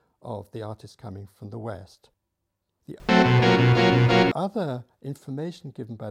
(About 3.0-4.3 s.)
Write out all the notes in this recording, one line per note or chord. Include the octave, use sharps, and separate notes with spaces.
F#3 A3 C4
B2
F#3 A#3 C#4 F4
B2
F#3 A#3 C#4 F4
B2
F#3 A#3 C#4 F4